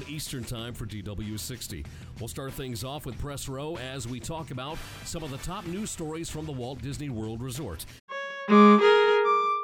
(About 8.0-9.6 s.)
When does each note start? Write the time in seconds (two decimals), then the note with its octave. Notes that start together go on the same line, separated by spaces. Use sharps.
8.10 C#5
8.48 G#3 D6
8.81 G#4 A#4
9.25 D6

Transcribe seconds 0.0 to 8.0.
Eastern Time for DW60. We'll start things off with Press Row as we talk about some of the top news stories from the Walt Disney World Resort.